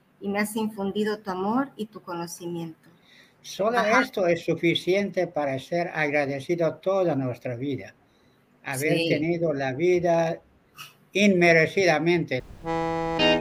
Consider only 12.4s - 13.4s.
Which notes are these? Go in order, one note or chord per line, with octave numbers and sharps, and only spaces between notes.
E3
E2 D#4